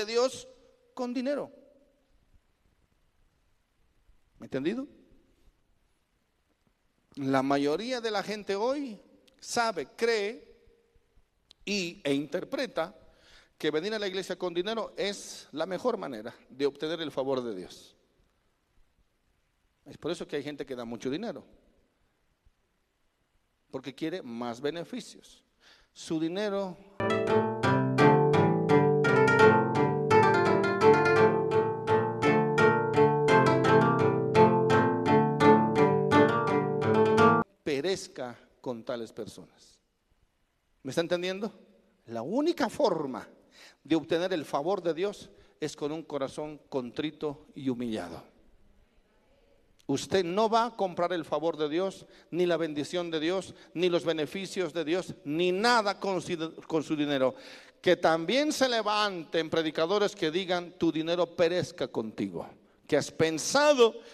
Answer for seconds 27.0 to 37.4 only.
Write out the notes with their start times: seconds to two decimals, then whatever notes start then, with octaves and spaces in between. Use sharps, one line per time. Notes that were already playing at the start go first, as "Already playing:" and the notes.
Already playing: A2 G3 D5
27.10 E5
27.27 A#2 A3
27.63 C3 G3
27.98 D3 F3 A3 G4
28.33 A2 E3 G3
28.69 D3 G3
29.04 C3 G3 A#4
29.16 A4
29.27 A#4
29.39 A2 F3 A3 A#4
29.75 D3 G3
30.10 A#2 G3 A4
30.23 G4
30.34 F4
30.45 A#2 G3 E4
30.64 F4
30.81 D3 A3 E4
30.93 F4
31.05 F4
31.16 A2 F3 A3 G4
31.51 A#2 A3
31.87 A#2 F3 A3
32.22 D3 F3 A3 A4
32.58 A#2 A3 A#4
32.94 D3 A3
33.28 C3 F3 A3 C5
33.46 E4
33.64 C3 E3 A3 C4
33.81 A#3
33.99 A2 G3
34.34 C3 F3 A3
34.70 A#2 A3 C4
35.06 D3 A3
35.40 A2 F3 A3 D4
35.76 D3 G3
36.11 A#2 A3 D4
36.29 A#3
36.47 D3 G3
36.82 A2 G3
36.94 A3
37.05 A3
37.17 A2 E3 A3 A#3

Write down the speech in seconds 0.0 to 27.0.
Dios con dinero. ¿Entendido? La mayoría de la gente hoy sabe, cree y, e interpreta que venir a la iglesia con dinero es la mejor manera de obtener el favor de Dios. Es por eso que hay gente que da mucho dinero, porque quiere más beneficios. Su dinero